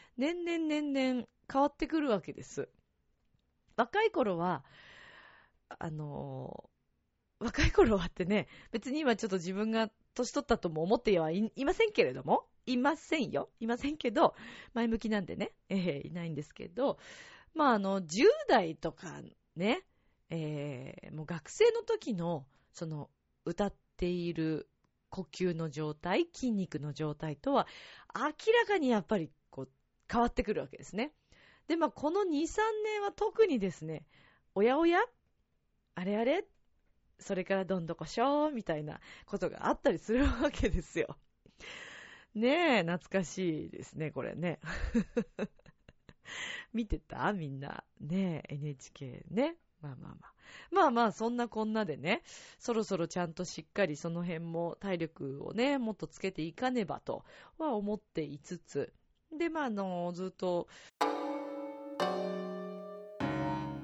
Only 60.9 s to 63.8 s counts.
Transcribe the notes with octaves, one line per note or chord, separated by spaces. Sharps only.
D3 E3 G3 D4 D#4 A4 C#5
F#3 C4 F#4 G#4 D5 D#5
C#2 F#2 D#3 F#3 C#4 D4 F5 A#5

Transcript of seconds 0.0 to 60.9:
年々年々変わってくるわけです。若い頃は、あの、若い頃はってね、別に今ちょっと自分が年取ったとも思ってはいませんけれども、いませんよ。いませんけど、前向きなんでね、えー、いないんですけど、まあ、あの、10 代とかね、えー、もう学生の時の、その、歌っている呼吸の状態、筋肉の状態とは、明らかにやっぱり、こう、変わってくるわけですね。で、まあ、この2、3年は特にですね、おやおや？あれあれ？それからどんどこしょーみたいなことがあったりするわけですよ。ねえ、懐かしいですね、これね。見てた？みんな。ねえ、NHK ね。まあまあまあ。まあまあ、そんなこんなでね、そろそろちゃんとしっかりその辺も体力をね、もっとつけていかねばとは思っていつつ、で、まあ、あの、ずっと、